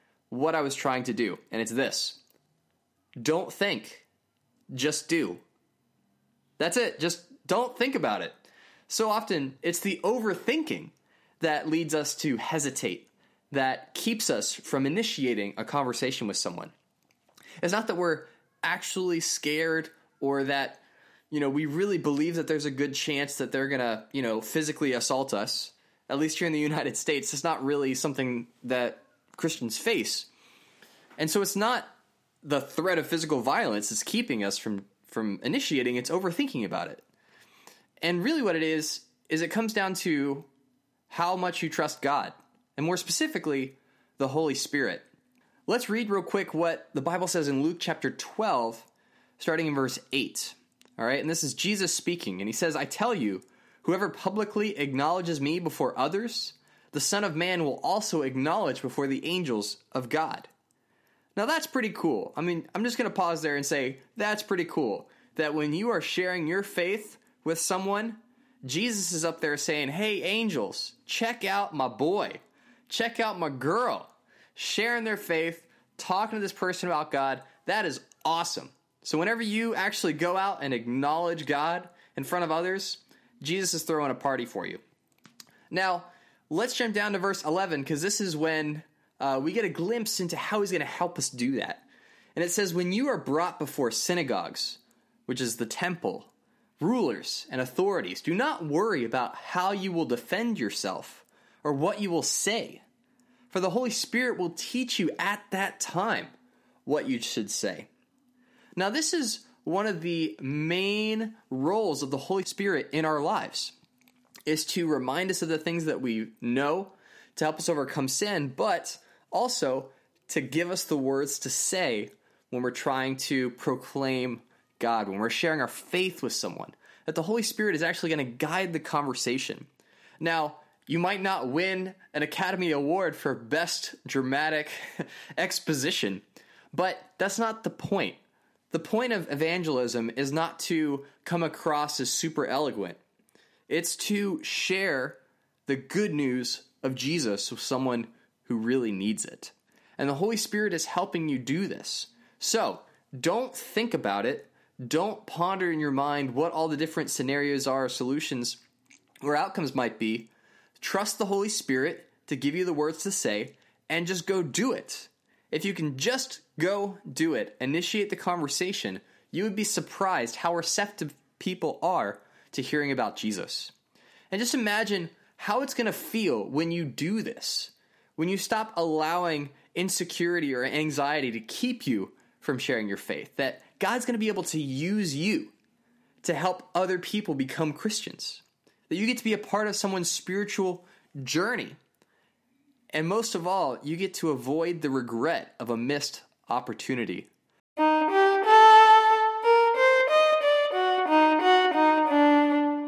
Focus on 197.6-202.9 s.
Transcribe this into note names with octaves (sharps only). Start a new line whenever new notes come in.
D#4
G4
A4
A#4
C5
D#5
D5
F#4
D#4
F#4
D#4
D4